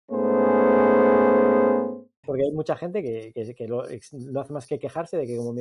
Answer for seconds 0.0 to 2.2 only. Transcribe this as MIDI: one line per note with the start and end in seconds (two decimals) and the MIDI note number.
0.11 2.02 44
0.11 2.02 57
0.11 2.02 59
0.11 2.02 61
0.11 2.02 68
0.11 2.02 72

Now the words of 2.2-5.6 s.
Porque hay mucha gente que, que, lo, hace más que quejarse de que como mi